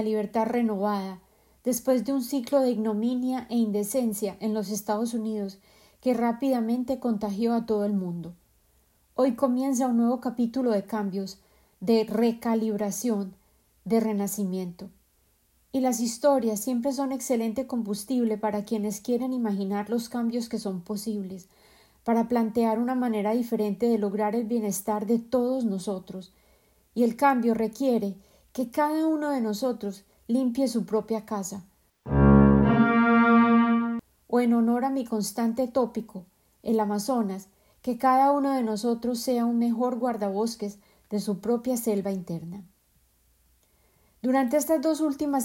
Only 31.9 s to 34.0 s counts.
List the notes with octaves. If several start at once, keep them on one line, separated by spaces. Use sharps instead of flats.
C#2
A#3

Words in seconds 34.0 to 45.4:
o en honor a mi constante tópico, el Amazonas, que cada uno de nosotros sea un mejor guardabosques de su propia selva interna. Durante estas dos últimas